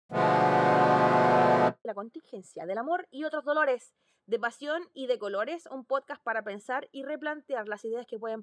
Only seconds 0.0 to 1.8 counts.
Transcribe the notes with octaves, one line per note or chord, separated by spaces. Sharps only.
B2 D3 F3 G#3 A3 B3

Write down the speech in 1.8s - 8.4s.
la contingencia, del amor y otros dolores, de pasión y de colores, un podcast para pensar y replantear las ideas que pueden